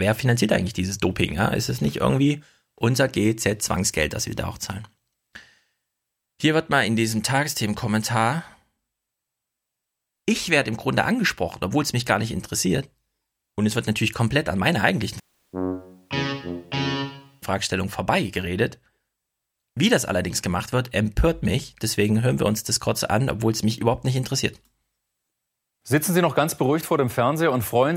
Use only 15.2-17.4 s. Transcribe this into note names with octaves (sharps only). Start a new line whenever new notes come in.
F#2
E2 C#3
F2
F2 C#3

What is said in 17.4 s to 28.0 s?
Fragestellung vorbei geredet. Wie das allerdings gemacht wird, empört mich. Deswegen hören wir uns das kurz an, obwohl es mich überhaupt nicht interessiert. Sitzen Sie noch ganz beruhigt vor dem Fernseher und freuen